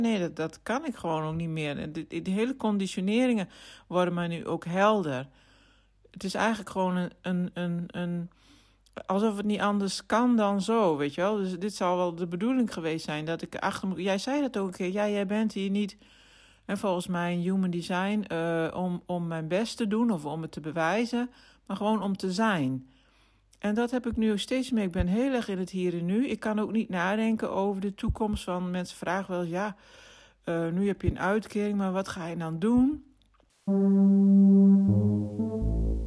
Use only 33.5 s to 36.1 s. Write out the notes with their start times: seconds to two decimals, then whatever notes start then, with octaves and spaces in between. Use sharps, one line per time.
33.67 G3
34.88 G#2
35.39 A3
35.61 A1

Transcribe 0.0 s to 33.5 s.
nee, dat, dat kan ik gewoon ook niet meer. En de, de hele conditioneringen worden mij nu ook helder. Het is eigenlijk gewoon een, een, een, een. Alsof het niet anders kan dan zo, weet je wel. Dus dit zal wel de bedoeling geweest zijn dat ik achter. Jij zei dat ook een keer. Ja, jij bent hier niet. En volgens mij een human design uh, om, om mijn best te doen of om het te bewijzen maar gewoon om te zijn. En dat heb ik nu steeds meer. Ik ben heel erg in het hier en nu. Ik kan ook niet nadenken over de toekomst. Van mensen vragen wel, ja, uh, nu heb je een uitkering, maar wat ga je dan doen?